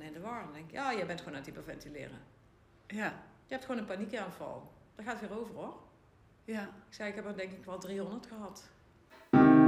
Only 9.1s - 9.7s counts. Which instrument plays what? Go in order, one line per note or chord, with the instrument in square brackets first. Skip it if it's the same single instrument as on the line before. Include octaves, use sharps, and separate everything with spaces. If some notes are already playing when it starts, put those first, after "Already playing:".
[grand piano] C3 D#3